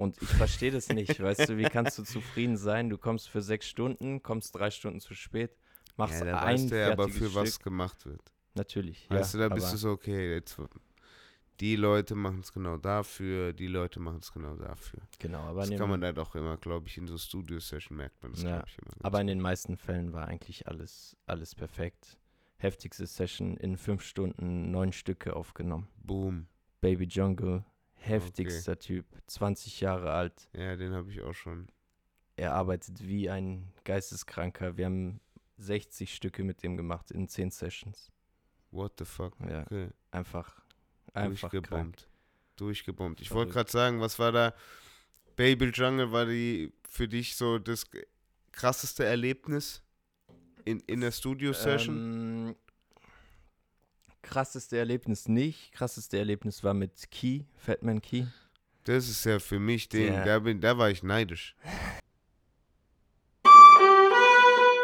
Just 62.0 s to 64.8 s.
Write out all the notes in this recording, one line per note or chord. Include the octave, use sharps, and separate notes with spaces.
D6
G4
B4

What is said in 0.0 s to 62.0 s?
Und ich verstehe das nicht, weißt du, wie kannst du zufrieden sein? Du kommst für sechs Stunden, kommst drei Stunden zu spät, machst Ja, da ein weißt du ja aber für was Stück. gemacht wird. Natürlich, Weißt ja, du, da bist du so, okay, jetzt. Die Leute machen es genau dafür, die Leute machen es genau dafür. Genau, aber Das in, kann man da doch immer, glaube ich, in so Studio-Session merkt man das, Ja, glaube ich, immer. aber in den meisten Fällen war eigentlich alles, alles perfekt. Heftigste Session in fünf Stunden neun Stücke aufgenommen. Boom. Baby Jungle, Heftigster Typ. 20 Jahre alt. Ja, den habe ich auch schon. Er arbeitet wie ein Geisteskranker. Wir haben 60 Stücke mit dem gemacht in 10 Sessions. What the fuck? Ja, Okay. einfach, einfach krank. Durchgebombt. Durchgebombt. Ich wollte gerade sagen, was war da? Baby Jungle war die für dich so das krasseste Erlebnis in, in der Studio-Session? Ähm, krasseste Erlebnis nicht. Krasseste Erlebnis war mit Key, Fatman Key. Das ist ja für mich den, Der- da, bin, da war ich neidisch.